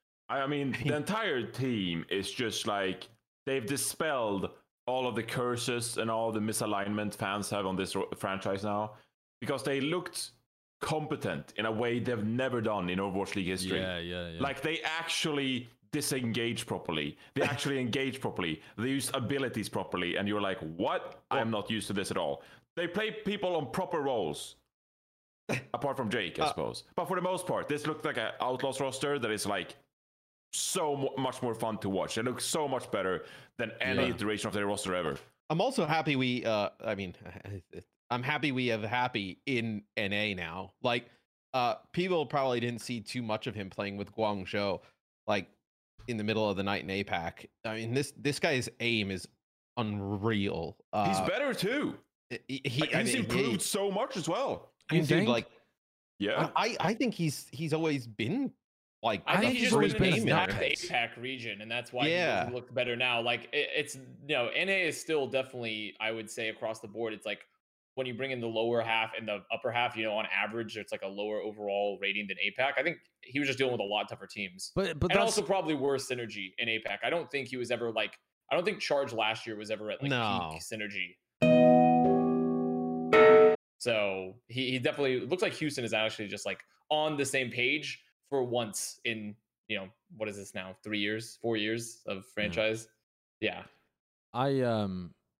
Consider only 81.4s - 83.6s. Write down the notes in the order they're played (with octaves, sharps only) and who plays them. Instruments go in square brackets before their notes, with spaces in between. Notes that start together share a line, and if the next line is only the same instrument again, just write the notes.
[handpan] E3 B3 [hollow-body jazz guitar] D#5
[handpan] G4 C#5
[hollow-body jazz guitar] A4 D#5 F#5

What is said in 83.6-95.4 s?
So he, he definitely it looks like Houston is actually just like on the same page for once in you know what is this now three years four years of franchise yeah I um